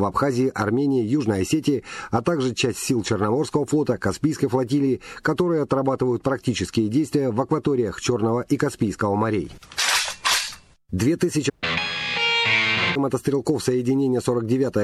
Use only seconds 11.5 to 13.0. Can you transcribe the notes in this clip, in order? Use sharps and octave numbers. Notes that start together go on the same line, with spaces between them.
E2
B1 G#5
A#4
A2
F#2 F3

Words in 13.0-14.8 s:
мотострелков соединения 49-й